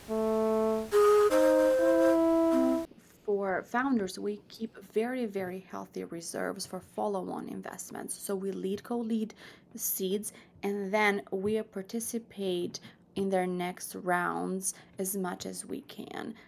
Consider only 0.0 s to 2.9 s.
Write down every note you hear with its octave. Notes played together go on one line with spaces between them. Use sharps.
A3
G#4
D#4 C5
E4
C4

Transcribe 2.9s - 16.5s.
for founders, we keep very, very healthy reserves for follow-on investments. So we lead co-lead seeds, and then we participate in their next rounds as much as we can.